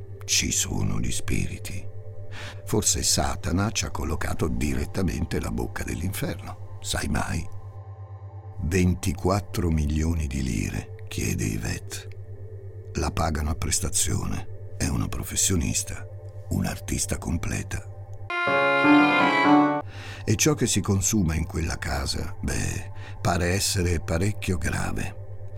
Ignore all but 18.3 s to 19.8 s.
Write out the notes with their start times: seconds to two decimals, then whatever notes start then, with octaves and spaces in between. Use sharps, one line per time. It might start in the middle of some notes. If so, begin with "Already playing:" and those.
Already playing: F4
18.47 C#3 C#4
18.84 D3 D4
19.00 B3
19.10 C4
19.20 C#3 C#4 E4
19.44 D3 D4 F#4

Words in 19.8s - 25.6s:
E ciò che si consuma in quella casa, beh, pare essere parecchio grave.